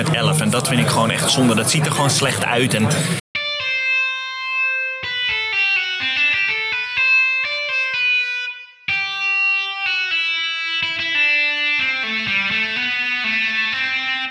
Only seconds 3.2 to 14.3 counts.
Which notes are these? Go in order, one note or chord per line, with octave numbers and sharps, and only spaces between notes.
D5
C5
B4
A4
G4
F#4
C4
D4
G4
A4
B4
C5
D5
C5
B4
G4
F#4
E4
E4
E4
D4
C4
A3
G3
A3
B3
A3
C4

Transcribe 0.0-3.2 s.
met 11. En dat vind ik gewoon echt zonde. Dat ziet er gewoon slecht uit. En